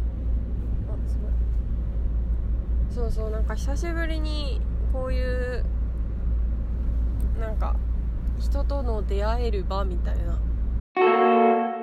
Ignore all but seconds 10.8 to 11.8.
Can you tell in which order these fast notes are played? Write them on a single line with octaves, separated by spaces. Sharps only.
F#4 A4 A#3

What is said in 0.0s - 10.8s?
すごいそうそうなんか久しぶりにこういうなんか人との出会える場みたいな